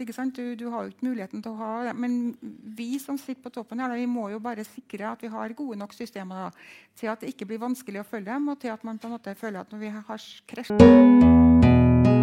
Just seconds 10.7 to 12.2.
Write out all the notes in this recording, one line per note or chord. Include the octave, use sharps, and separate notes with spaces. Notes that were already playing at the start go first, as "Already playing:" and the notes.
Already playing: G#3
B3 A#4 C#5
E2
B2
G#3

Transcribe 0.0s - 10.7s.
ikke sant? Du, du, har jo ikke muligheten til å ha det. Men vi som sitter på toppen her, vi må jo bare sikre at vi har gode nok systemer da, til at det ikke blir vanskelig å følge dem, og til at man på en måte føler at når vi har